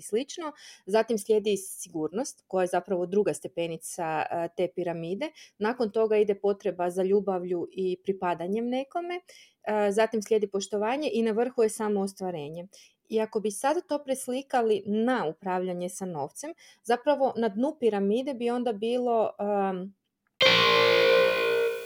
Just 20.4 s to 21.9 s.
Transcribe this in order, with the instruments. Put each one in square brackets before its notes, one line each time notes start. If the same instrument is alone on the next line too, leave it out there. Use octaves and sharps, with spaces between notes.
[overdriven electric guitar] A#4 C5